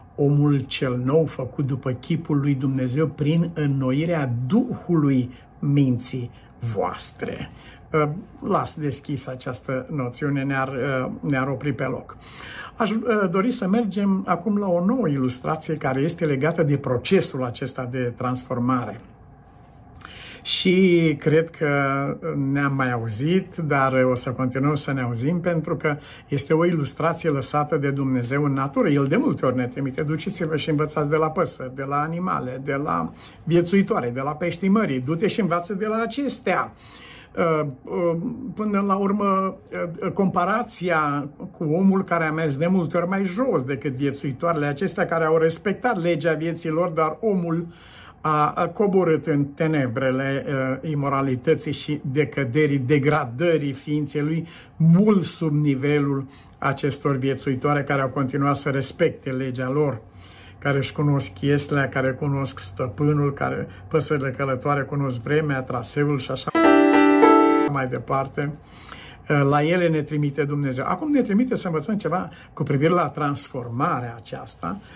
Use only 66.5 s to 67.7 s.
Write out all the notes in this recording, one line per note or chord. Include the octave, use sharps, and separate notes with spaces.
E4
D4 G4
D4 G4
E4 A4